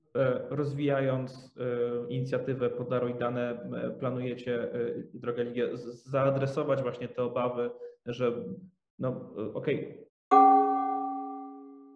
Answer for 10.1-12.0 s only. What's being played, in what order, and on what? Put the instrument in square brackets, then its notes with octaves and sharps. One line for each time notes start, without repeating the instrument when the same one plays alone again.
[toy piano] C#4 G#4 F#5 D6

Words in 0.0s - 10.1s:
e, rozwijając e, inicjatywę Podaruj Dane planujecie, droga Ligia, zaadresować właśnie te obawy, że no okej, okay,